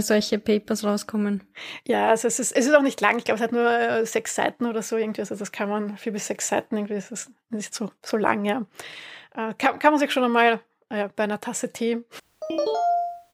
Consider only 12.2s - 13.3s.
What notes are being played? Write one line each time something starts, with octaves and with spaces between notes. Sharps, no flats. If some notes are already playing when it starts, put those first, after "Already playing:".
D#5
E4
D5
A4
F5